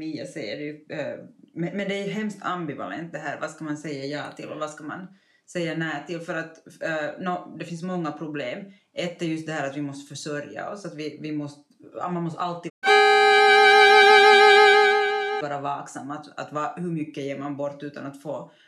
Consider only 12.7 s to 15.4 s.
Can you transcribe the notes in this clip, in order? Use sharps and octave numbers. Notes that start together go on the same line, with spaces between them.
G#4 G5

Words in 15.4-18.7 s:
vara vaksam. Att, att va, hur mycket ger man bort utan att få,